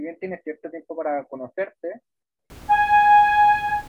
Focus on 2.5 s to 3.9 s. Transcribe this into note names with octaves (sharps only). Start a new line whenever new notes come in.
G#5